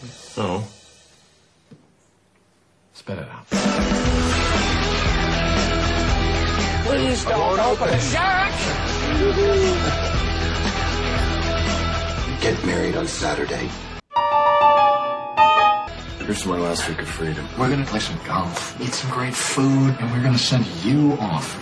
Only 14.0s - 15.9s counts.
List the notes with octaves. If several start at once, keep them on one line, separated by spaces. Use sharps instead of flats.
D5 A#5
A5
A#5
A5
G#5
D#5 A5
G#5